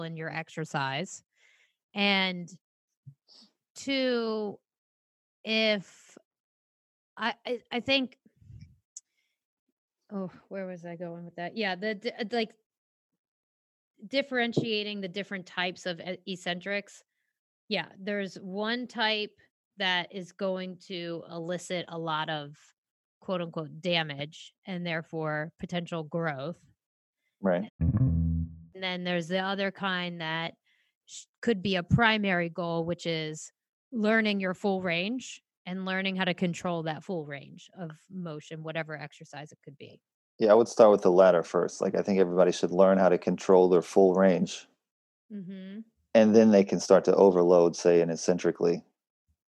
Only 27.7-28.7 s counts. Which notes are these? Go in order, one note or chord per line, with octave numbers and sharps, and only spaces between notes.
E2
C3
G#2
C3
E2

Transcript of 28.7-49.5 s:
And then there's the other kind that sh- could be a primary goal, which is learning your full range and learning how to control that full range of motion, whatever exercise it could be. Yeah. I would start with the latter first. Like I think everybody should learn how to control their full range Mm-hmm. and then they can start to overload, say, and eccentrically.